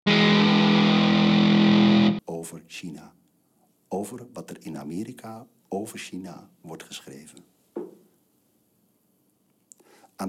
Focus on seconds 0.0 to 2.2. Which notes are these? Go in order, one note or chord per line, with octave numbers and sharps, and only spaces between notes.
E3 G#3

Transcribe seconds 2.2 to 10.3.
over China. Over wat er in Amerika over China wordt geschreven. Aan